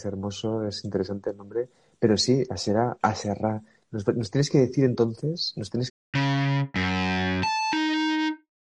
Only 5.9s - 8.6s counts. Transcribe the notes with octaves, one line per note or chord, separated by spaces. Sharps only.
C#3
F#2
A5
D#4